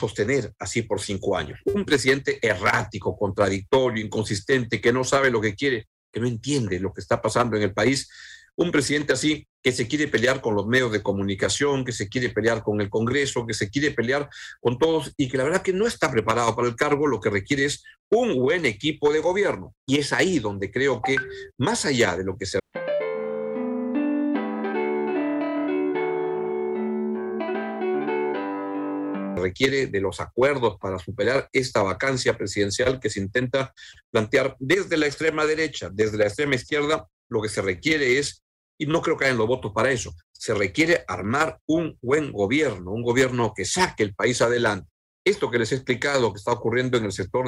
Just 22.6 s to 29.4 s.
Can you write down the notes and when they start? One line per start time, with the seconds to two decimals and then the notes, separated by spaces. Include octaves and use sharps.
22.75 E3 C5
22.88 D5
23.00 A4 C5
23.15 A2
23.55 B3
23.95 D4
24.35 A3 G4 B4
24.64 G4
24.74 D3 F#4 A4
25.07 F#4
25.15 D4 E4
25.41 E4
25.55 D3
25.68 F#4
25.94 E3 F#4 A4
26.34 A2
26.75 A3
27.15 A2
27.40 E4
27.48 F#4
27.54 A3 E4 G4
27.81 F#4
27.94 D3
28.01 G4
28.07 F#4 A4
28.34 D4 G4 B4
28.74 D3
29.14 G3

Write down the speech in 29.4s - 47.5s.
requiere de los acuerdos para superar esta vacancia presidencial que se intenta plantear desde la extrema derecha, desde la extrema izquierda, lo que se requiere es y no creo que hayan los votos para eso. Se requiere armar un buen gobierno, un gobierno que saque el país adelante esto que les he explicado que está ocurriendo en el sector